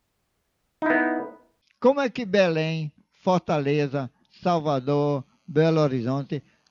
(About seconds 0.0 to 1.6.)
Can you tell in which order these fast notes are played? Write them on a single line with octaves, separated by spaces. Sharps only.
D#4 E4 B3